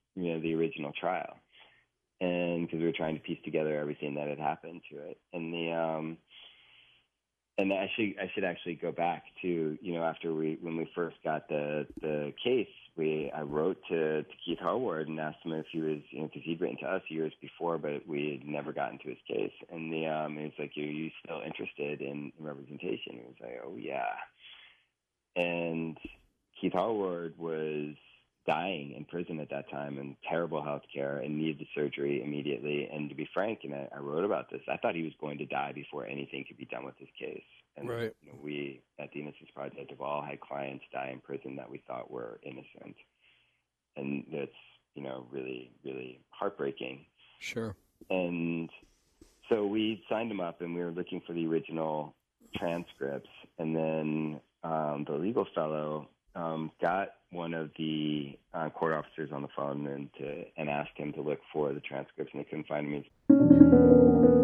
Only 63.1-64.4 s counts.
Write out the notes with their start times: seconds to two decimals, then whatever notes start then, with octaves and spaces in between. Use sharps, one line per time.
63.29 C#4
63.39 E2 B2 D4
63.50 C#4
63.60 C#4
63.72 B3
63.82 A#3
63.90 B3
63.99 A#3
64.07 B3
64.15 A#3
64.23 B3